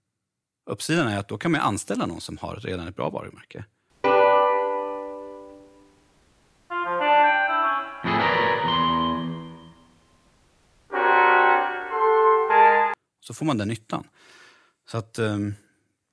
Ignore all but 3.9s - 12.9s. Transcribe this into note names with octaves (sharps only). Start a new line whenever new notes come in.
D4 G4 B4
F4
F3
D4
G5
E4
C#4
F2 A2 A3 D#4 G#4 A4
A#4 B4 C#5 D5 G5 A#5
E2 C6
C4 D4 F#4 G4 A#4 C#5
G4 A4 F#5 C6
G#3 G#4 A#4 A5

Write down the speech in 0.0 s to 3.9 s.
Uppsidan är att då kan man anställa någon som har redan ett bra varumärke.